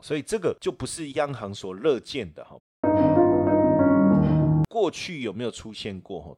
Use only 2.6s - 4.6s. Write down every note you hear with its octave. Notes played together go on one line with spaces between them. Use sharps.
G2 D#4
G#1
G#1 F4
G2
G2 D#4
G#1
G#1 C#4
G3
D#2
D#3
D#3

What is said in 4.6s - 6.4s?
过去有没有出现过哈？